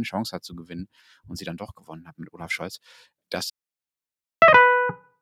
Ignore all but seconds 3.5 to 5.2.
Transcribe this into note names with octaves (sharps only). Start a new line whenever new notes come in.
E5
D#5
B4